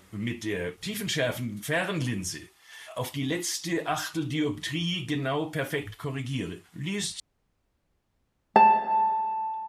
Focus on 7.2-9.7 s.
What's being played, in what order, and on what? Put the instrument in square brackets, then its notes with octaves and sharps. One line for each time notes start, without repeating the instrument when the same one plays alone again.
[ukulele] A5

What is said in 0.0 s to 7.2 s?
mit der tiefenschärfen Fernlinse auf die letzte Achteldioptrie genau perfekt korrigiere, liest